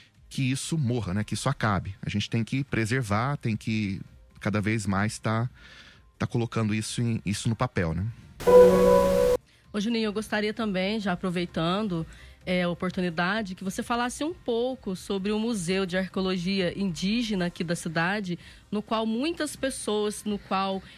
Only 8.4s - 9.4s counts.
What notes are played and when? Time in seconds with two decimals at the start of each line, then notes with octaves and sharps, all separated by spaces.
8.46 F#3 B4
8.70 C#5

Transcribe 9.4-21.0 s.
Ô Juninho, eu gostaria também, já aproveitando é, a oportunidade, que você falasse um pouco sobre o Museu de Arqueologia Indígena aqui da cidade, no qual muitas pessoas, no qual